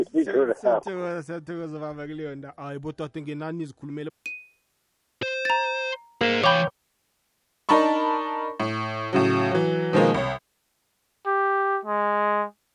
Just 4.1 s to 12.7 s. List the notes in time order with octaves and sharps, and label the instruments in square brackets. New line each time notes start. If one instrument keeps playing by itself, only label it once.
[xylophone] D#7
[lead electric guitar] C5
[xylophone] A#5 A6
[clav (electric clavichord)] A#3 [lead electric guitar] G#4 C5
[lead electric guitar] E3 F5 [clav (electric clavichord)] C#5 G5 [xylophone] B5 D6
[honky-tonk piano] D4 D#4 A#4 A5 B5 C#6
A2
A2 C#3 F#3
E3 F#3
B2 D#3 F3 G#3 A#3
C2 C#5
[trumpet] G4
G#3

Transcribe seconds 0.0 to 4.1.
Idlo lakho siyathokoza siyathokoza baba kuleyo nda hayi bododa ngenani nizikhulumele.